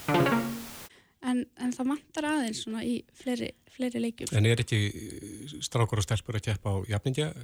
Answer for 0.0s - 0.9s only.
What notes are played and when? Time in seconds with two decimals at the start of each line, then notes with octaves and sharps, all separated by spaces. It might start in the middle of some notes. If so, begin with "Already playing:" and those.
0.08 D3
0.14 F3
0.20 C#3
0.26 C#4
0.32 A#3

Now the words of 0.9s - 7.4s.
en, en það vantar aðeins svona í fleiri, fleiri leikjum. En er ekki strákar og stelpur að kjappa á jafningja